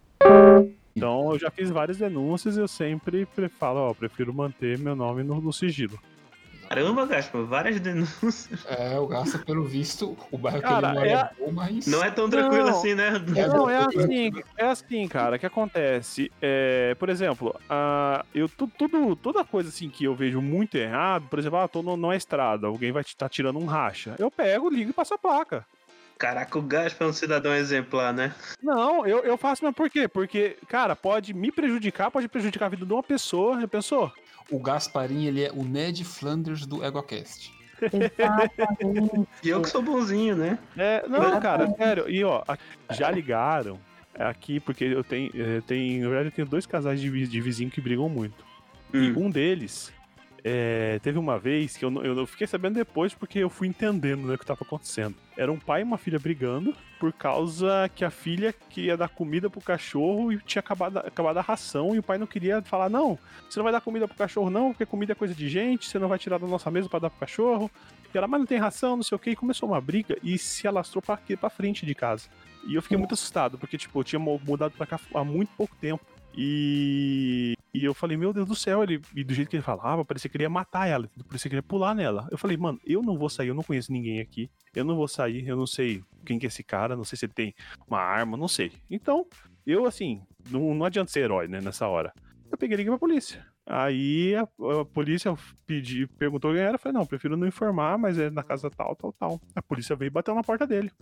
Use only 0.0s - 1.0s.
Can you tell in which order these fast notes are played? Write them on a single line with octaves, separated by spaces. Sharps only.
C#5 G4 G#3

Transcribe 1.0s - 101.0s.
Então eu já fiz várias denúncias e eu sempre pre- falo, ó, prefiro manter meu nome no, no sigilo. Caramba, Gaspa, várias denúncias. É, o Gasta, pelo visto, o bairro Cara, que ele mora é- é bom, mas. Não é tão tranquilo Não. assim, né? Não, é assim, é assim, cara, que acontece. É, por exemplo, a, eu tu- tudo, toda coisa assim que eu vejo muito errado, por exemplo, ah, tô no, numa estrada, alguém vai estar tirando um racha. Eu pego, ligo e passo a placa. Caraca, o Gaspa é um cidadão exemplar, né? Não, eu, eu faço, mas por quê? Porque, cara, pode me prejudicar, pode prejudicar a vida de uma pessoa, já pensou? O Gasparim, ele é o Ned Flanders do EgoCast. Exatamente. E eu que sou bonzinho, né? É, não, cara, sério. E ó, já ligaram aqui, porque eu tenho, eh, tem, na verdade, eu tenho dois casais de, de vizinho que brigam muito. Hum. Um deles é, teve uma vez que eu, não- eu não fiquei sabendo depois porque eu fui entendendo né, o que estava acontecendo. Era um pai e uma filha brigando por causa que a filha queria dar comida pro cachorro e tinha acabado, acabado a ração e o pai não queria falar: não, você não vai dar comida pro cachorro, não, porque comida é coisa de gente, você não vai tirar da nossa mesa para dar pro cachorro. E ela, mas não tem ração, não sei o que, e começou uma briga e se alastrou pra, aqui, pra frente de casa. E eu fiquei muito assustado, porque, tipo, eu tinha mu- mudado pra cá há muito pouco tempo. E, e eu falei, meu Deus do céu, ele, e do jeito que ele falava, parecia que ele ia matar ela, parecia que ele ia pular nela. Eu falei, mano, eu não vou sair, eu não conheço ninguém aqui, eu não vou sair, eu não sei quem que é esse cara, não sei se ele tem uma arma, não sei. Então, eu, assim, não, não adianta ser herói, né, nessa hora. Eu peguei e liguei pra polícia. Aí a, a polícia pedi, perguntou quem era, eu falei, não, prefiro não informar, mas é na casa tal, tal, tal. A polícia veio e bateu na porta dele.